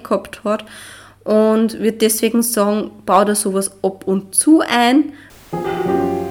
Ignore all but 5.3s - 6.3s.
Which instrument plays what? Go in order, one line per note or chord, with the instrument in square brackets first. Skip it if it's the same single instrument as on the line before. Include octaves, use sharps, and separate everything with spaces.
[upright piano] F3 [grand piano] G#4
[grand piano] G4
F#4
[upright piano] F#2 [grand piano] F4 G4